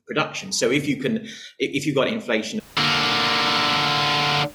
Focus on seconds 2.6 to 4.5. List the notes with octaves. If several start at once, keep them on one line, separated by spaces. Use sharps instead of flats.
D3 A#3